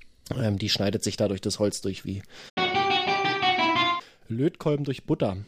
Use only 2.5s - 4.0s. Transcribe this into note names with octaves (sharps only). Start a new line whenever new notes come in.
F#4
G4
F#4
G4
G4
F#4
E4
F4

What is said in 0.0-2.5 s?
Ähm, die schneidet sich dadurch das Holz durch wie